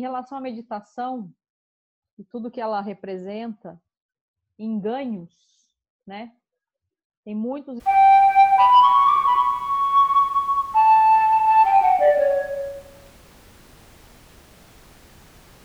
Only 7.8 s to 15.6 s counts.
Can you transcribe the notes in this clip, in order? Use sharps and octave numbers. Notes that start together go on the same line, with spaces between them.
G5
B5
C#6
D6
C#6
B5
C#6
A5
A5
G5
F#5
D5
D5
C#5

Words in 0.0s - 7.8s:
relação à meditação e tudo que ela representa em ganhos, né? Tem muitos